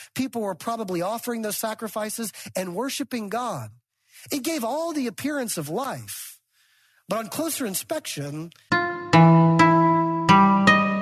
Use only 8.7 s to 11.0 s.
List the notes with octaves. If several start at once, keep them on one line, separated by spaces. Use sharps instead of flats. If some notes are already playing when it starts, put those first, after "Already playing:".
F4
E3
E4
G3
D#5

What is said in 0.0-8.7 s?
People were probably offering those sacrifices and worshiping God. It gave all the appearance of life. But on closer inspection,